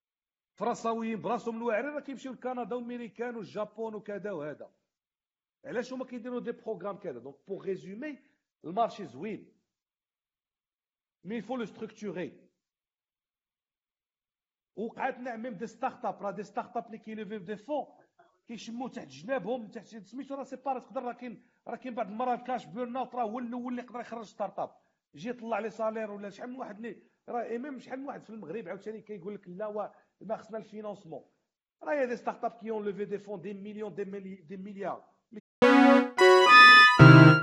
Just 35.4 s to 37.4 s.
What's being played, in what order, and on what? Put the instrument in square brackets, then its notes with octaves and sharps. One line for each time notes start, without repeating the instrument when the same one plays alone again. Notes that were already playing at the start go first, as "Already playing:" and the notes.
[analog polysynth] B3 C#4
[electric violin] F#4 C#5 [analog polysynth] B5
[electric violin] D#6 A6
[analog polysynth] C3 D#3 E4 [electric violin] F6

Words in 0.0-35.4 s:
فرنساويين براسهم الواعرين راه كيمشيو لكندا والميريكان والجابون وكذا وهذا علاش هما كيديروا des programmes كذا donc pour résumer ال marché زوين mais faut le structurer وقعت نعم même des startups راه des startups اللي كي lève يو des fonds كيشموا تحت جنابهم تحت سميتو راه c'est pas تقدر راه كاين راه كاين بعض المرات cash burn out راه هو الأول اللي يقدر يخرج startup. يجي يطلع لي salaire ولا شحال من واحد اللي راه même شحال من واحد في المغرب عاوتاني كيقول لك لا ما خصنا ال financement. راه des startups qui ont levé des fonds des millions des, ملي des milliards mais